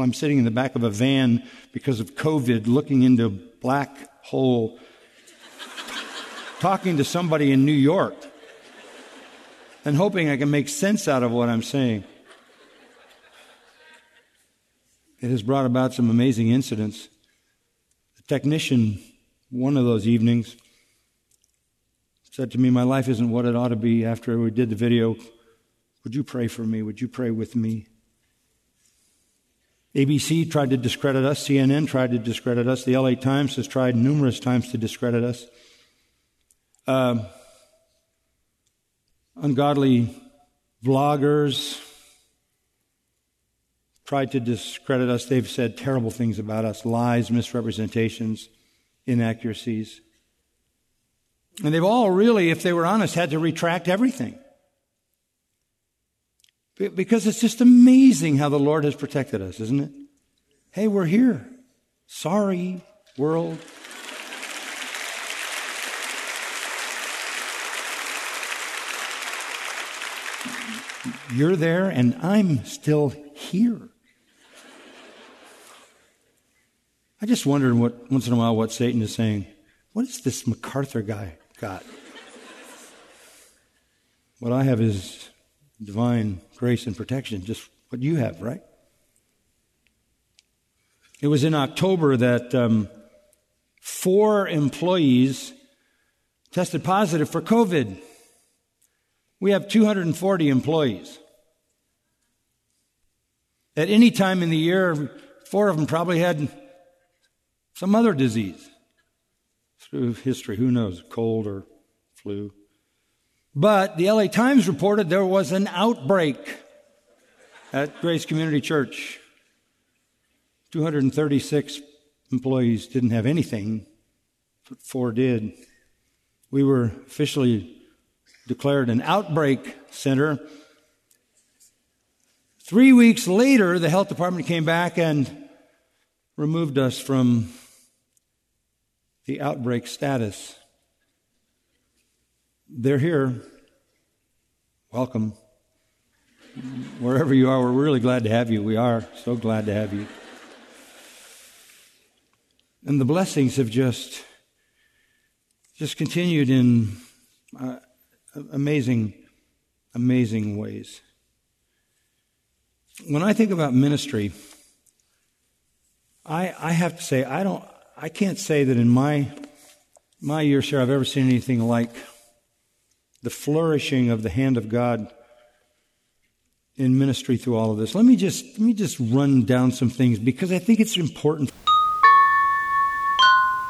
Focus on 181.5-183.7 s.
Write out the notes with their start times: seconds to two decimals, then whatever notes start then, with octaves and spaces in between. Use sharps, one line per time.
181.67 D#6
182.03 C#6 A6
183.19 C6 F#6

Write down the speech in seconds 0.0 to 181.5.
I'm sitting in the back of a van because of COVID looking into a black hole talking to somebody in New York and hoping I can make sense out of what I'm saying. It has brought about some amazing incidents. The technician, one of those evenings, said to me, My life isn't what it ought to be after we did the video. Would you pray for me? Would you pray with me? ABC tried to discredit us. CNN tried to discredit us. The LA Times has tried numerous times to discredit us. Uh, ungodly vloggers tried to discredit us. They've said terrible things about us lies, misrepresentations, inaccuracies. And they've all really, if they were honest, had to retract everything. Because it's just amazing how the Lord has protected us, isn't it? Hey, we're here. Sorry, world. You're there and I'm still here. I just wondered what, once in a while what Satan is saying. What is this MacArthur guy got? What I have is divine grace and protection, just what you have, right? It was in October that um, four employees tested positive for COVID. We have 240 employees. At any time in the year, four of them probably had some other disease. Through history, who knows, cold or flu. But the LA Times reported there was an outbreak at Grace Community Church. 236 employees didn't have anything, but four did. We were officially declared an outbreak center. Three weeks later, the health department came back and removed us from the outbreak status. They're here. Welcome. Wherever you are, we're really glad to have you. We are so glad to have you. And the blessings have just just continued in uh, amazing, amazing ways. When I think about ministry, I, I have to say, I don't, I can't say that in my, my years here I've ever seen anything like the flourishing of the hand of God in ministry through all of this. Let me just, let me just run down some things because I think it's important